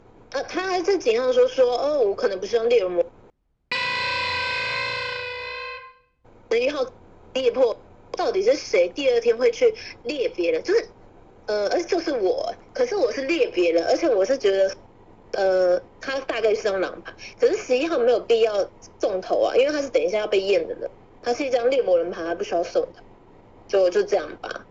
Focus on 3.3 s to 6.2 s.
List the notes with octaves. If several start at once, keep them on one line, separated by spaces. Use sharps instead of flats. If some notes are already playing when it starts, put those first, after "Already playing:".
B4 C5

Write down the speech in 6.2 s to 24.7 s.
十一号猎破到底是谁？第二天会去猎别人，就是呃，而且就是我，可是我是猎别人，而且我是觉得。呃，他大概是张狼牌，可是十一号没有必要重头啊，因为他是等一下要被验的人，他是一张猎魔人牌，他不需要送的，就就这样吧。